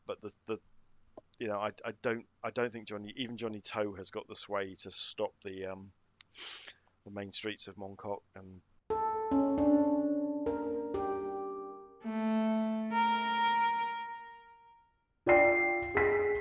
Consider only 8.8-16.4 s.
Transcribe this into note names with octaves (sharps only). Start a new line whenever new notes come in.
A4
C#4
D4
A#4
G4
A3
A#4
F4 D5 G5 C7
G#4 B6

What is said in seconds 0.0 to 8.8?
But the the you know I, I don't I don't think Johnny even Johnnie To has got the sway to stop the um the main streets of Mongkok and